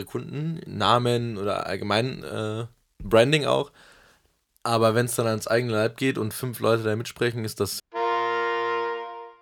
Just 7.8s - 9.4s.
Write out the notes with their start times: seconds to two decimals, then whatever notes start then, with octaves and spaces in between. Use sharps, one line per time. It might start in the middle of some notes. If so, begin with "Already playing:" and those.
7.95 F4 A#4